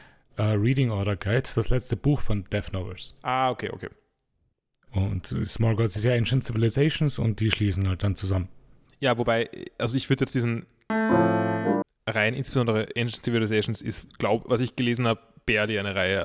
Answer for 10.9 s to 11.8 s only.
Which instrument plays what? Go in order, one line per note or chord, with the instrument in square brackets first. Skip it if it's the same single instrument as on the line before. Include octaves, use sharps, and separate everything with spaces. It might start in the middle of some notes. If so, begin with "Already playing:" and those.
Already playing: [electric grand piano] A3
[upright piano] A2 F3 C4
G3 D4 F4 A#4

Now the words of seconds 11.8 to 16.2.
Reihen, insbesondere Ancient Civilizations, ist, glaub, was ich gelesen habe, barely eine Reihe.